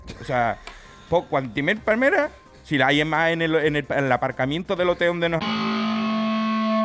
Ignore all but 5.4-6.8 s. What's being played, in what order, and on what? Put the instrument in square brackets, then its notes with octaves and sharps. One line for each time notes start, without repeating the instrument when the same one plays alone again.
[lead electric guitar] A3 G#5